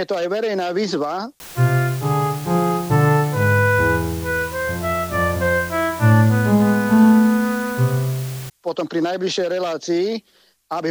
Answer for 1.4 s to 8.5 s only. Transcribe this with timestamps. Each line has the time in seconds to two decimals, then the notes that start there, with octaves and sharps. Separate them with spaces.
1.57 C3 F4
2.01 D3 G#4
2.46 F3 G#4
2.90 D3 A4
3.34 G#2 B4
3.79 E2
4.23 B4
4.52 C5
4.68 F2
4.83 E5
5.11 F2 D5
5.41 C5
5.71 E4
6.00 A2 D4
6.30 B3
6.45 G#3
6.60 B3
6.89 A3
7.78 C3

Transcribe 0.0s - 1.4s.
je to aj verejná výzva